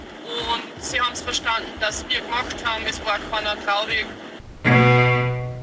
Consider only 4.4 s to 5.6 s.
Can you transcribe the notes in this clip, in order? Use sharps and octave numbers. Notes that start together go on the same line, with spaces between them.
B2